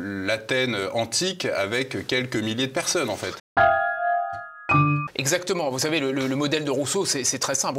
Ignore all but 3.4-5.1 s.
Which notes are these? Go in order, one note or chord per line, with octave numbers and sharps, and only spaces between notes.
E5 F5 G5 D#6 F6 G#6
D3 D6 D#7